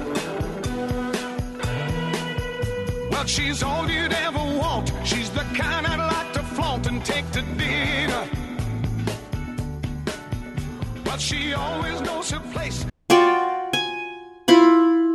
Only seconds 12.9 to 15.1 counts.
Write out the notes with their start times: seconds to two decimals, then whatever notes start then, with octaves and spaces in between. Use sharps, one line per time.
13.10 F4 F#4 D5 G5
13.73 G#5
14.48 E4 F4 B5